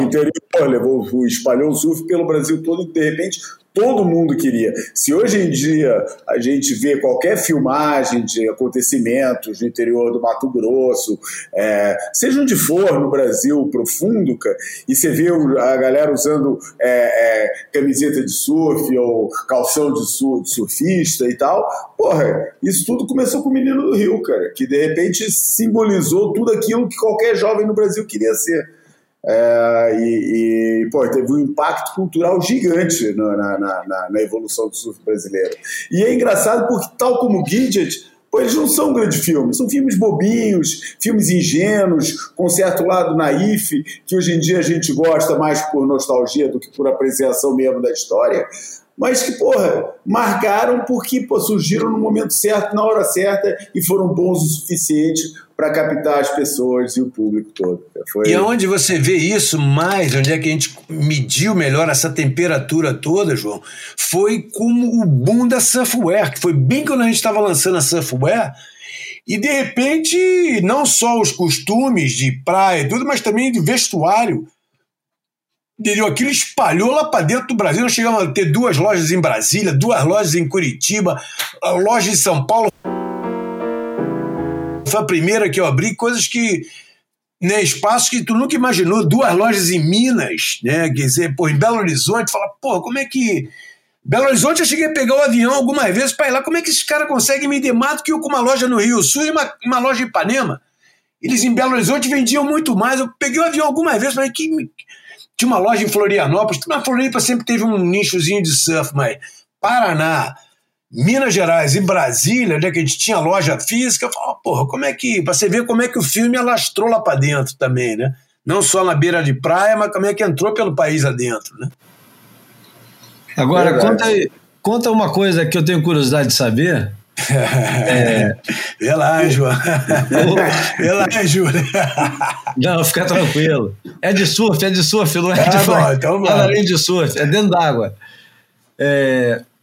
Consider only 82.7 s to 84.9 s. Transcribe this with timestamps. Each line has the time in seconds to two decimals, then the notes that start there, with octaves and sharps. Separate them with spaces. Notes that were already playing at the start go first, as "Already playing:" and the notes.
82.84 F#3 B3 E4 G4
83.22 F#3 A#3 E4
83.60 A#3 E4 A#4 D5
83.97 C#3 E3 G3 B3 E4
84.36 E2 C#3 E3